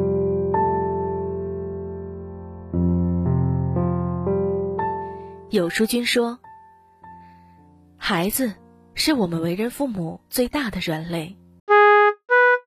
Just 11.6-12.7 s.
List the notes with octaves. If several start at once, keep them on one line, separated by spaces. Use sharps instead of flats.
G#4
B4